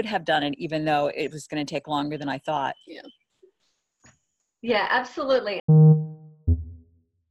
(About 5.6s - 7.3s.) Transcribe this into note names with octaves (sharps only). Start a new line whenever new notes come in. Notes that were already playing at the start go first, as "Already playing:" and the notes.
D#3
E2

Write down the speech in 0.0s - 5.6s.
have done it, even though it was going to take longer than I thought? Yeah. Yeah, absolutely.